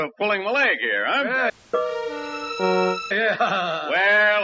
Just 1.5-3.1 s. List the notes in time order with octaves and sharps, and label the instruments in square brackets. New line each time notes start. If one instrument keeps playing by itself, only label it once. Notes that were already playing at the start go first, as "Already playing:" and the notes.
[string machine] A#4 [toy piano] B4 D#5 D6
[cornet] D4 [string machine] E6
[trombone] F#3 [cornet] A#4